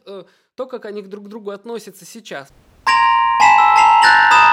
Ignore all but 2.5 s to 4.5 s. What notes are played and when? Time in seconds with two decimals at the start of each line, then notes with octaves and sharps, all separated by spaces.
2.87 A#5 C6 G#6 A#6 D7 F7
3.40 G#5 A5 B5 B6 C7 E7
3.58 E6
3.76 A5 A#5 C7 F7
4.02 F#6 G6 A6 A#6 F7 F#7
4.31 A#5 B5 D#6 G#6 E7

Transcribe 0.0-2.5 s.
э, то, как они друг к другу относятся сейчас,